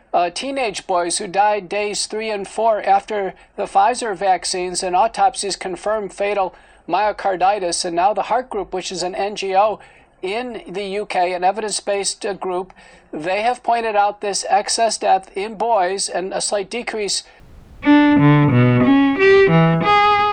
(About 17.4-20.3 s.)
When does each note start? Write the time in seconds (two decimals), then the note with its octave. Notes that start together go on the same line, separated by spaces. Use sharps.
17.84 D4
18.20 D3
18.51 B2
18.83 C#4
19.18 G4
19.50 E3
19.84 G#4